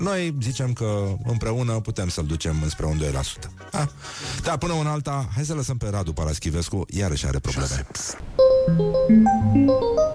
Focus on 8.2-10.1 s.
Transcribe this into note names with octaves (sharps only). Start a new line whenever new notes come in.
C5
C5
E3
G#4
C5
A3
G5
G#2
C#4
C5
A#4
D#5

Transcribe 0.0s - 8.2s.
Noi zicem că împreună putem să-l ducem înspre un 2%. A? Da, până în alta, hai să lăsăm pe Radu Paraschivescu, iarăși are probleme.